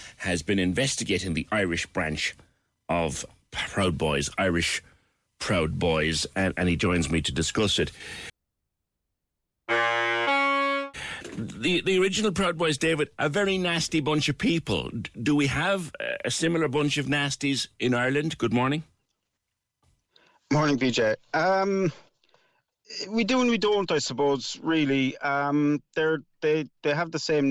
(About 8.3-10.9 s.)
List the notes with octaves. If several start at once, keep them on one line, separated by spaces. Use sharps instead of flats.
A#2
C#4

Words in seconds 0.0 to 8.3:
has been investigating the Irish branch of Proud Boys, Irish Proud Boys, and, and, he joins me to discuss it.